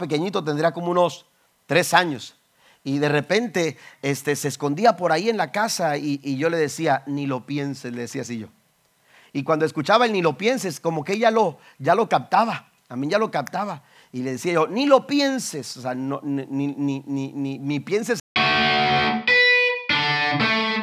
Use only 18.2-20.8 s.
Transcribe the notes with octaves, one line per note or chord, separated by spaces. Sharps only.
A3 F#4
B4
D3 D4
A3